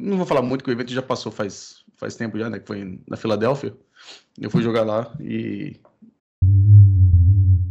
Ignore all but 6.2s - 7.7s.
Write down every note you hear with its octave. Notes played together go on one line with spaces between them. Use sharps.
F#2
G2
G#2
G2
F#2
F2
G2
F#2